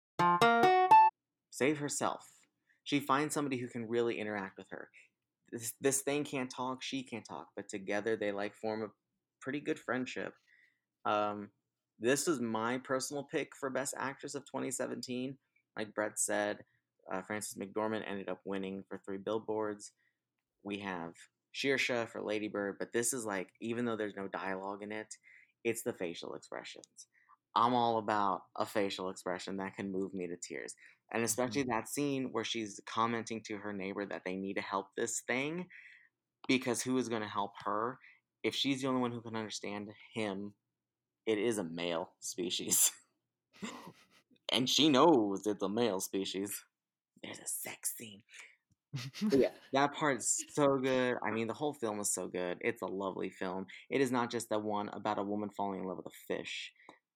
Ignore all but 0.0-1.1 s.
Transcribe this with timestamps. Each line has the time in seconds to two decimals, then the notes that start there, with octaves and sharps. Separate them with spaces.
0.19 F3
0.41 A#3
0.63 F#4
0.91 A5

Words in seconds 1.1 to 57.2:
save herself. She finds somebody who can really interact with her. This, this thing can't talk, she can't talk, but together they like form a pretty good friendship. Um, this was my personal pick for Best Actress of 2017. Like Brett said, uh, Frances McDormand ended up winning for Three Billboards. We have Saoirse for Lady Bird, but this is like, even though there's no dialogue in it, it's the facial expressions. I'm all about a facial expression that can move me to tears. And especially that scene where she's commenting to her neighbor that they need to help this thing because who is going to help her? If she's the only one who can understand him, it is a male species. and she knows it's a male species. There's a sex scene. Yeah, that part's so good. I mean, the whole film is so good. It's a lovely film. It is not just the one about a woman falling in love with a fish.